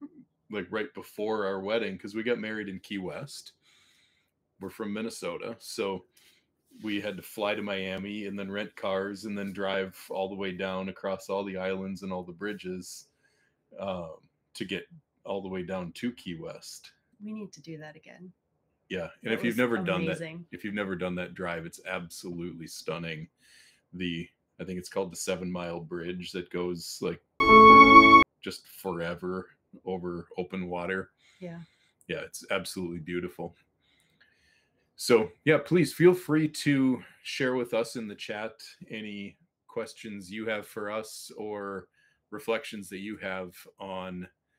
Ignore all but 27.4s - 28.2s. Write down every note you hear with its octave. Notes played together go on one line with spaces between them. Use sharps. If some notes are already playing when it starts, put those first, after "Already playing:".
Already playing: C#4 E4 A4 C#6
A3
C#4
E4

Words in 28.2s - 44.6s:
just forever over open water. Yeah. yeah, it's absolutely beautiful. So, yeah, please feel free to share with us in the chat any questions you have for us or reflections that you have on